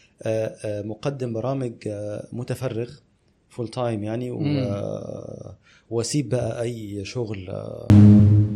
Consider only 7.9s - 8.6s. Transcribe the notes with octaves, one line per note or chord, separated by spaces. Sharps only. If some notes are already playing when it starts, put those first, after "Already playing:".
Already playing: G#2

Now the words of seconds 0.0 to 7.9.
آه، آه، مقدم برامج متفرغ full time يعني وأسيب بقى أي شغل